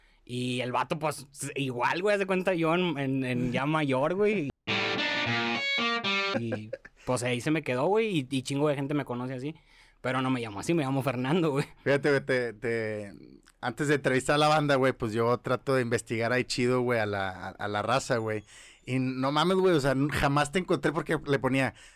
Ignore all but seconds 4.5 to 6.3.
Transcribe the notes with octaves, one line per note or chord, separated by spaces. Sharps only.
A2 G3
D4 D#4
A#2
C#5
A#3
G3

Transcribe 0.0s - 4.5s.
Y el vato, pues, igual, güey, de cuenta yo en, en- en ya mayor, güey.